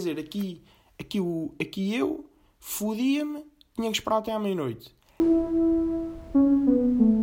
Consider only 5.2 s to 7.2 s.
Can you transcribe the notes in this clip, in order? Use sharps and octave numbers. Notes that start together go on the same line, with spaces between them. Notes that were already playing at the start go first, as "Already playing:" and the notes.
Already playing: E4
C#4
B3
A3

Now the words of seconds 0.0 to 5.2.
dizer, aqui, aqui, o, aqui eu fodia-me, tinha que esperar até à meia-noite.